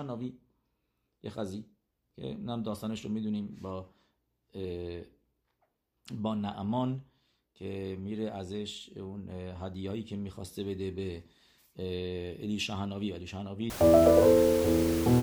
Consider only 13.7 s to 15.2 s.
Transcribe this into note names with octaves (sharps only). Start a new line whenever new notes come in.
E2 D5
E5
B4 D5
B4
E2 A4 C5
E2
B2